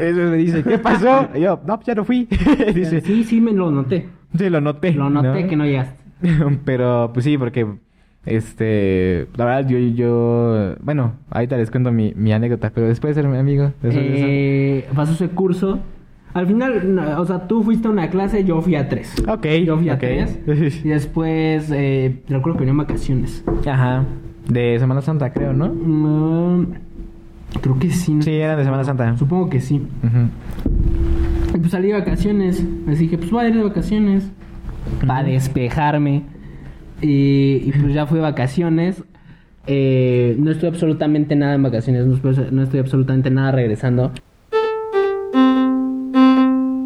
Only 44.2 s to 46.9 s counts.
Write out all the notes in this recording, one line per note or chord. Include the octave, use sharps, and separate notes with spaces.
A4
G4
C4
C4